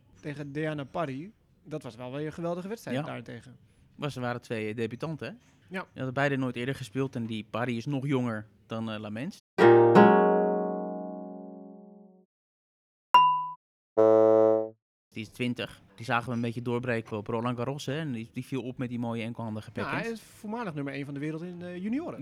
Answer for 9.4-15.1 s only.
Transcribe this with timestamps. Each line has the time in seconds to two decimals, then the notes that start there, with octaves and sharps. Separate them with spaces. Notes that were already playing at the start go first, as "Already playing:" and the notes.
9.58 A#2 A#3 D#4 G4
9.95 F#3 G#3 C#4
13.14 B5
13.98 A2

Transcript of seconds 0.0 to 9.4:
tegen Diana Parry. Dat was wel weer een geweldige wedstrijd Ja. daartegen. was, er waren twee eh, debutanten. hè? Ja. Die hadden beide nooit eerder gespeeld. En die Parry is nog jonger dan eh Lamens.